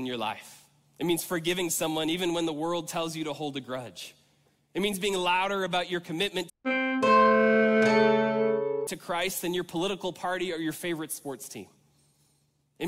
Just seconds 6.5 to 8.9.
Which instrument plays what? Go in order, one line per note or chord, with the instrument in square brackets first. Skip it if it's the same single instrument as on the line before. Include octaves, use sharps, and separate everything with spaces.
[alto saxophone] C4
[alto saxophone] A3 [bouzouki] C5
[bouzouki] C#3 A4